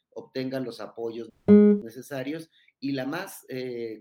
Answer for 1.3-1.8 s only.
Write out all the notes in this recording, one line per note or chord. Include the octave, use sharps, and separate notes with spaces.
G#3